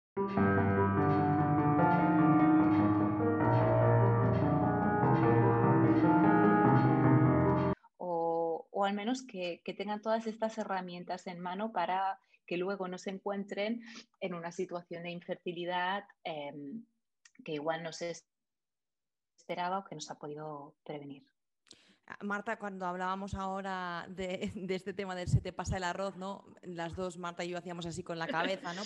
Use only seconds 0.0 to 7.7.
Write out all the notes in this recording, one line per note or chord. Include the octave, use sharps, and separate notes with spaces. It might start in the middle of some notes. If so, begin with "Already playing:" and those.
G3
G2
G2
G3
D3
D3
D3
D3
F3
D#4
D3
D#4
G#2
G#2
G#2
A#3
A#1
A#1
A#2
G3
F2
D3
G#3
G#3
C2
A#2
G3
C2
D#4
F3
G#3
G#3
C3
D#3
C3
F2
G3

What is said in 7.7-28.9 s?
o, al menos que, tengan todas estas herramientas en mano para que luego no se encuentren en una situación de infertilidad em, que igual no se esperaba o que no se ha podido prevenir. Marta, cuando hablábamos ahora de, este tema del se te pasa el arroz, ¿no? Las dos, Marta y yo, hacíamos así con la cabeza, ¿no?